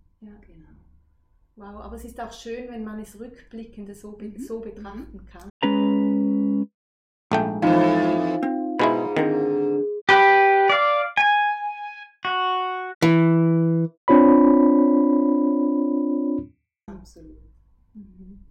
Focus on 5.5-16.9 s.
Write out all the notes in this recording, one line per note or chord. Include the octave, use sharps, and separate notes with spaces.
G#3 C#4 B4 A#5
A#1 G#2 A3 G5
F2 E3 D#4 F4 F5
C4
G#2 B2 G#3 E4 B5
D3 D#3 C4 A#4
G4 B4
D5 F5
G#5
F#4
E3
C4 D4 F4 C#5 B5